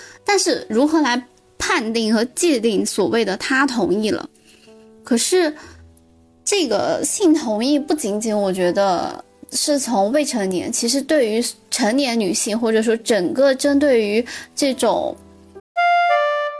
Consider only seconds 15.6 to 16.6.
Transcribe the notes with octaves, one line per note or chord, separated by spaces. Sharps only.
F5
D5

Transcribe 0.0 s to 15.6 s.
但是如何来判定和界定所谓的他同意了？可是这个性同意不仅仅我觉得是从未成年，其实对于成年女性或者说整个针对于这种。